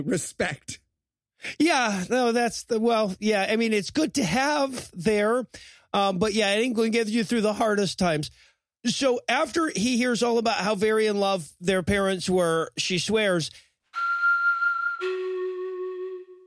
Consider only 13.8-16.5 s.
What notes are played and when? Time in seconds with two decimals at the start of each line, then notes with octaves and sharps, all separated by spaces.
13.95 F6
15.01 F#4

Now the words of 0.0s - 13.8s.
Respect. Yeah, no, that's the well. Yeah, I mean it's good to have there, um, but yeah, it ain't going to get you through the hardest times. So after he hears all about how very in love their parents were, she swears.